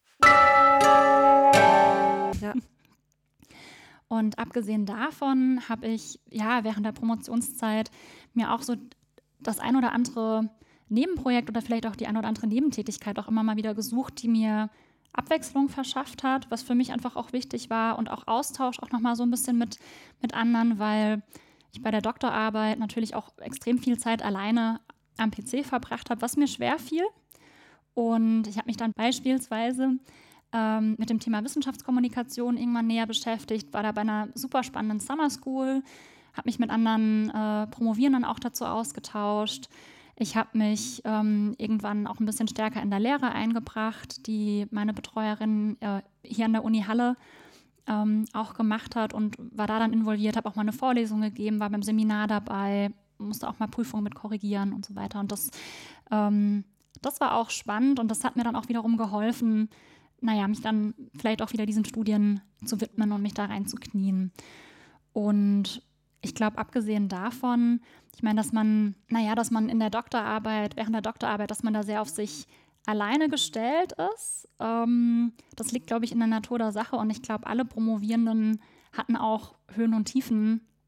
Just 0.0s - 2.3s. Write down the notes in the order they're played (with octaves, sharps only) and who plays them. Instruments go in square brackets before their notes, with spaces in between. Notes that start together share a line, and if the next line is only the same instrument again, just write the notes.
[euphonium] C#4 [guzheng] D5 [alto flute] G#5 [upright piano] E6 B6
[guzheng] G#4 D5
G3 A3 G5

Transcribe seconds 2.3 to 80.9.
Ja. Und abgesehen davon habe ich ja während der Promotionszeit mir auch so das ein oder andere Nebenprojekt oder vielleicht auch die ein oder andere Nebentätigkeit auch immer mal wieder gesucht, die mir Abwechslung verschafft hat, was für mich einfach auch wichtig war und auch Austausch auch nochmal so ein bisschen mit, mit anderen, weil ich bei der Doktorarbeit natürlich auch extrem viel Zeit alleine am PC verbracht habe, was mir schwer fiel. Und ich habe mich dann beispielsweise ähm, mit dem Thema Wissenschaftskommunikation irgendwann näher beschäftigt, war da bei einer super spannenden Summer School, habe mich mit anderen äh, Promovierenden auch dazu ausgetauscht. Ich habe mich ähm, irgendwann auch ein bisschen stärker in der Lehre eingebracht, die meine Betreuerin äh, hier an der Uni Halle ähm, auch gemacht hat und war da dann involviert, habe auch mal eine Vorlesung gegeben, war beim Seminar dabei, musste auch mal Prüfungen mit korrigieren und so weiter. Und das, ähm, das war auch spannend und das hat mir dann auch wiederum geholfen, naja, mich dann vielleicht auch wieder diesen Studien zu widmen und mich da reinzuknien. Und ich glaube, abgesehen davon, ich meine, dass man, naja, dass man in der Doktorarbeit, während der Doktorarbeit, dass man da sehr auf sich alleine gestellt ist. Ähm, das liegt, glaube ich, in der Natur der Sache und ich glaube, alle Promovierenden hatten auch Höhen und Tiefen